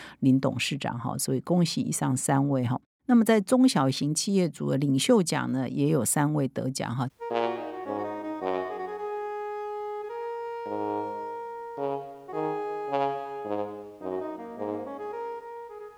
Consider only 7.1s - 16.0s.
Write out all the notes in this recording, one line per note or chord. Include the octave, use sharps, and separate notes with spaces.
A#4
A#2 G#4
F#4
D#4
F#4
G#2 C#4
F#4
D#4
D#4
F#2 F#4
G#4
F#4
G#4
G#4
G#4
A#4
G#2
C#3
F#4
D#3 G#4
C#3
G#2
F#2 D#4
F#4
D#4
A#3
G#2 A#3
A#3
C#4
G#4
A#4
A#4
G#4
G#4